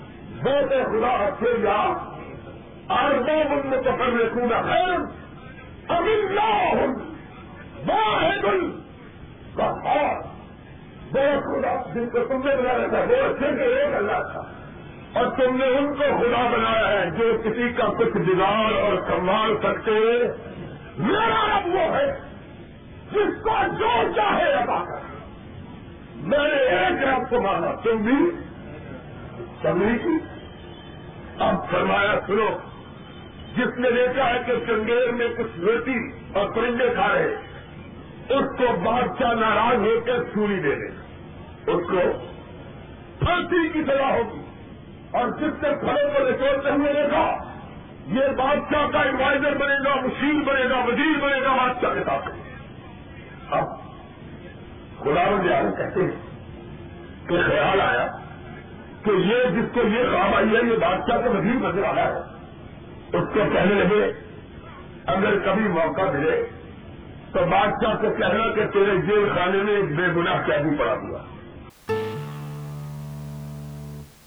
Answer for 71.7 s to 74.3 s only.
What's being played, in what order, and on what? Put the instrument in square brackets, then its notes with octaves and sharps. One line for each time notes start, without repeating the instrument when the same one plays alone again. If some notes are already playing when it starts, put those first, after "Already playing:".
[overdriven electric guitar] G#2 A#3 [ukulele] A4
[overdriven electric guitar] D2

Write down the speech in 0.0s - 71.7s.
دو تو خدا اچھے یا اور دو بند پکڑ رکھوں گا خیر۔ ابھی اللہ واحد۔ بہت خدا جن کو تم نے بنایا تھا وہ اچھے کے ایک اللہ تھا۔ اور تم نے ان کو خدا بنایا ہے جو کسی کا کچھ بگاڑ اور سنبھال سکتے میرا رب وہ ہے جس کو جو چاہے ادا کر۔ میں نے ایک رب کو مانا، تم بھی سمجھی کی۔ اب فرمایا، سنو، جس نے دیکھا ہے کہ چنگیر میں کچھ روٹی اور پرندے کھا رہے اس کو بادشاہ ناراض ہو کر چوری دے دے اس کو پھانسی کی سزا ہوگی اور جس سے کھڑے کو نچوڑتے ہوئے دیکھا، یہ بادشاہ کا ایڈوائزر بنے گا، مشیر بنے گا، وزیر بنے گا، بادشاہ کے ساتھ اب خدا جان کہتے ہیں کہ خیال آیا کہ یہ جس کو یہ خواب آئی ہے، یہ بادشاہ کا وزیر نظر آیا ہے۔ اس کو کہنے لگے، اگر کبھی موقع ملے تو بادشاہ کو کہنا کہ تیرے جیل خانے میں ایک بے گناہ قیدی پڑا ہوا